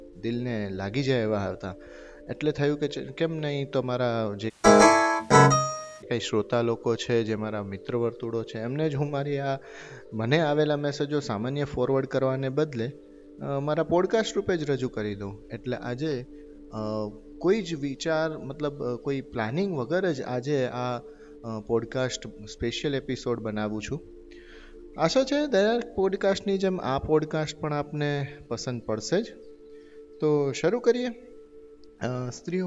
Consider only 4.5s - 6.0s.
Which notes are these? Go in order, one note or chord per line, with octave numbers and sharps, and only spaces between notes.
G#2 D#3 G#3 E4 D6
E4 A4 C#5 D5 G#5 C6
C#2 F#2 B3 A4 B5
D#5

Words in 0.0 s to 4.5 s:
દિલને લાગી જાય એવા હતા. એટલે થયું કે કેમ નહીં, તો મારા જે